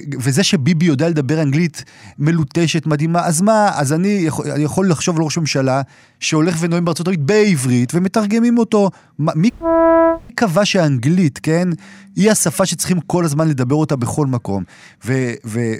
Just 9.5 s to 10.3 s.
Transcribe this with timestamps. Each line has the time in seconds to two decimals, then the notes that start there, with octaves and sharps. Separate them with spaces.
9.64 E4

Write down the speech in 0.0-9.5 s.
וזה שביבי יודע לדבר אנגלית מלוטשת, מדהימה, אז מה, אז אני יכול, אני יכול לחשוב על ראש ממשלה שהולך ונואם בארצות הברית בעברית, ומתרגמים אותו. מי